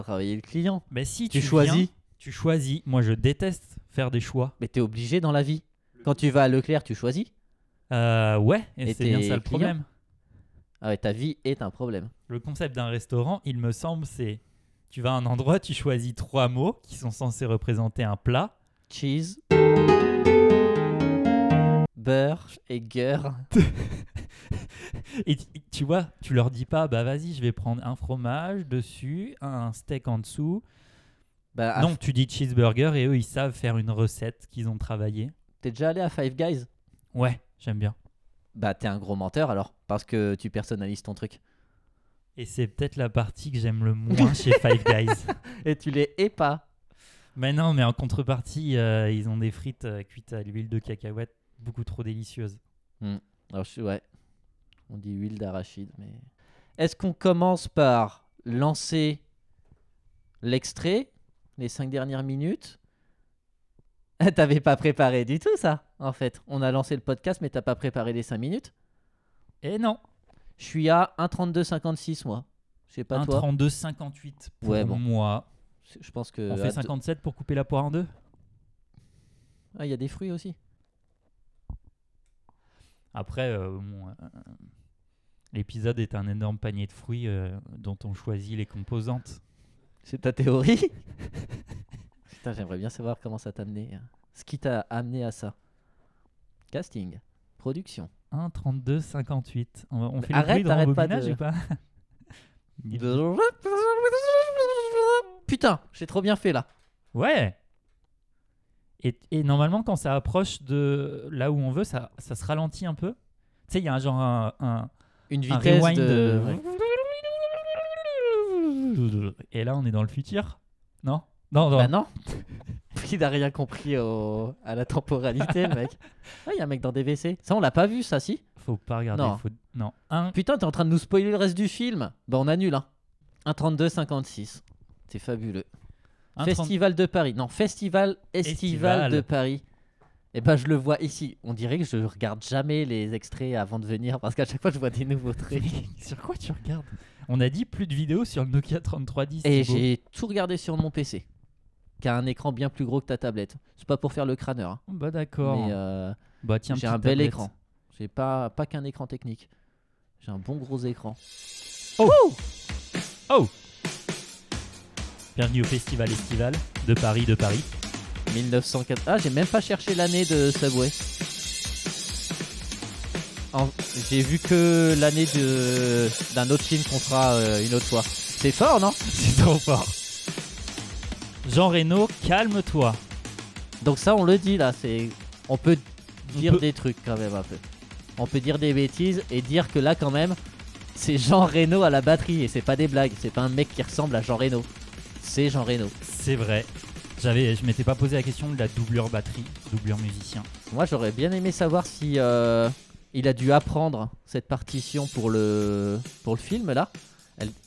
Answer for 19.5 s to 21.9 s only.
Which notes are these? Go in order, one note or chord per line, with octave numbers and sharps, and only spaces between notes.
D#3 G4 A4
G#3
F#4 G#4
B3
B3 G4 A4
G#3
D#3
C#4
A#3
D#3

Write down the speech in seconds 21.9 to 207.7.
beurre et guerre. et tu, vois, tu leur dis pas, bah vas-y, je vais prendre un fromage dessus, un steak en dessous. Bah, non, tu dis cheeseburger et eux, ils savent faire une recette qu'ils ont travaillée. t'es déjà allé à Five Guys? Ouais, j'aime bien. Bah t'es un gros menteur alors, parce que tu personnalises ton truc. Et c'est peut-être la partie que j'aime le moins chez Five Guys. Et tu les hais pas. Mais non, mais en contrepartie, euh, ils ont des frites euh, cuites à l'huile de cacahuète beaucoup trop délicieuses. Alors je ouais, on dit huile d'arachide, mais... Est-ce qu'on commence par lancer l'extrait, les cinq dernières minutes? T'avais pas préparé du tout ça, en fait. On a lancé le podcast, mais t'as pas préparé les cinq minutes Et non, Je suis à 1,32,56 moi. Je sais pas un toi. 32,58 pour Ouais, bon. moi. Je pense que... On fait 57 pour couper la poire en deux? Ah, il y a des fruits aussi. Après, euh, bon, euh, l'épisode est un énorme panier de fruits euh, dont on choisit les composantes. C'est ta théorie? Putain, j'aimerais bien savoir comment ça t'a amené. hein. Ce qui t'a amené à ça. Casting, production. 1,32,58. On, on fait Arrête, le arrête pas de- ou pas? Putain, j'ai trop bien fait là. Ouais et, et normalement, quand ça approche de là où on veut, ça, ça se ralentit un peu. Tu sais, il y a un genre un, un, Une un vitesse rewind de... de- Et là, on est dans le futur Non? Non, non. Bah non. Il n'a rien compris au- à la temporalité, le mec. Ah, il y a un mec dans des WC. Ça, on l'a pas vu, ça, si? Faut pas regarder. Non. faut- Non. Un. Putain, t'es en train de nous spoiler le reste du film. Bah, on annule, hein. 1,32,56. C'est fabuleux. Un Festival de Paris. Non, Festival Estival, Estival. de Paris. Et ben je le vois ici. On dirait que je regarde jamais les extraits avant de venir parce qu'à chaque fois je vois des nouveaux trucs. Sur quoi tu regardes? On a dit plus de vidéos sur le Nokia 3310. Et Thibaut. j'ai tout regardé sur mon PC. Qui a un écran bien plus gros que ta tablette. C'est pas pour faire le crâneur. hein. Bah d'accord. Mais euh, Bah tiens, j'ai petite un bel tablette. écran. J'ai pas, pas qu'un écran technique. J'ai un bon gros écran. Oh Bienvenue au Festival Estival de Paris, de Paris. 1904. Ah, j'ai même pas cherché l'année de Subway. En- J'ai vu que l'année de d'un autre film qu'on fera euh, une autre fois. C'est fort, non? C'est trop fort. Jean Reno, calme-toi. Donc ça, on le dit là. C'est on peut On dire peut- des trucs quand même un peu. On peut dire des bêtises et dire que là quand même, c'est Jean Reno à la batterie et c'est pas des blagues. C'est pas un mec qui ressemble à Jean Reno. C'est Jean Reno. C'est vrai. J'avais, je m'étais pas posé la question de la doublure batterie, doublure musicien. Moi, j'aurais bien aimé savoir si euh, il a dû apprendre cette partition pour le pour le film là. Elle,